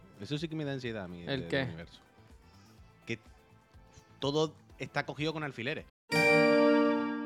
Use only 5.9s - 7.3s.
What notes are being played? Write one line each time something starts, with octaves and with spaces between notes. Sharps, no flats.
A#3 D4 A#4 G5